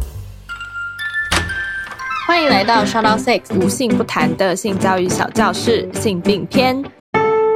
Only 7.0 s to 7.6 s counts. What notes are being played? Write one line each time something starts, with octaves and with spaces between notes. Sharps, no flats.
A4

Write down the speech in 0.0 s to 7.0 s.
欢迎来到 s h o u t o u Six 无性不谈的性教育小教室性病篇。